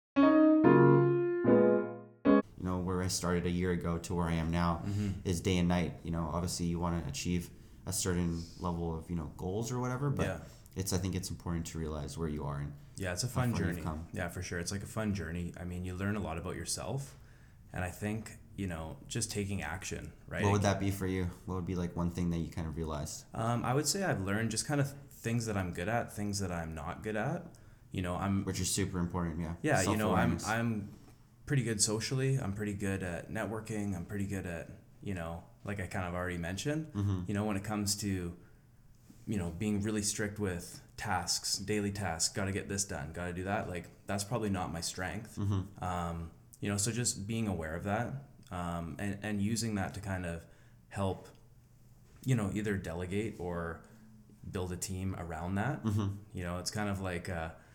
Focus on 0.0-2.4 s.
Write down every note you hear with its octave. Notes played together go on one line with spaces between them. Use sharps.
C#4
D#4
C#3 F#3 A#3 F4
A#2 G#3 B3
G#3 B3 C#4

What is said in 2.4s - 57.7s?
you know where i started a year ago to where i am now Mm-hmm. is day and night you know obviously you want to achieve a certain level of you know goals or whatever but Yeah. it's i think it's important to realize where you are and Yeah, it's a fun journey. come. Yeah, for sure. It's like a fun journey. I mean, you learn a lot about yourself, and I think you know just taking action, right? what would that be for you what would be like one thing that you kind of realized Um, I would say I've learned just kind of things that I'm good at, things that I'm not good at. You know, I'm which is super important yeah yeah, you know, I'm I'm pretty good socially. I'm pretty good at networking. I'm pretty good at you know, like I kind of already mentioned. Mm-hmm. You know, when it comes to you know being really strict with tasks, daily tasks, got to get this done, got to do that. Like that's probably not my strength. Mm-hmm. Um, you know, so just being aware of that um, and and using that to kind of help, you know, either delegate or build a team around that. Mm-hmm. You know, it's kind of like uh,